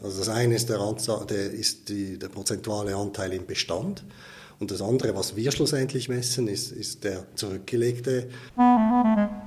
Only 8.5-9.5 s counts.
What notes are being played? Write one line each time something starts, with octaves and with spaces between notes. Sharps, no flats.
B3
A3
B3
A3
G#3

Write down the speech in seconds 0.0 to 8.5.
Also das eine ist der, Anzahl, der, ist die, der prozentuale Anteil im Bestand. Und das andere, was wir schlussendlich messen, ist, ist der zurückgelegte